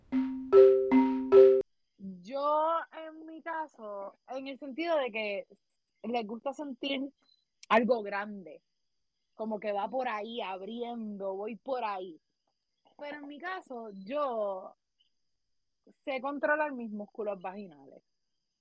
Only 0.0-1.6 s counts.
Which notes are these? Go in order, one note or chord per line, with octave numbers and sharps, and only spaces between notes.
C4
G4 C5
C4
G4 C5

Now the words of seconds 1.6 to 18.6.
Yo, en mi caso, en el sentido de que les gusta sentir algo grande, como que va por ahí abriendo, voy por ahí. Pero en mi caso, yo sé controlar mis músculos vaginales.